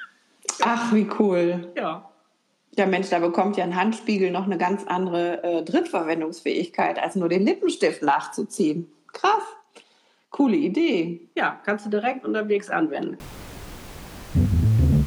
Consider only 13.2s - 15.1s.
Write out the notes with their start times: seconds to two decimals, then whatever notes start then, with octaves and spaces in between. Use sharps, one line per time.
14.35 E1 C#2 F#2 B3
14.48 G1 E2
14.62 A2
14.79 D#2 C#3 C4
14.92 C2 D3 A3